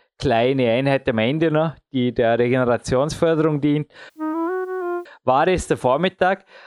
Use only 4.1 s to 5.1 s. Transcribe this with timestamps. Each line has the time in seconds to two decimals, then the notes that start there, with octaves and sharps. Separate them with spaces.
4.18 D#4
4.34 E4
4.50 F#4
4.66 F#4
4.82 F4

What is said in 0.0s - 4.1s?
kleine Einheit am Ende noch, die der Regenerationsförderung dient,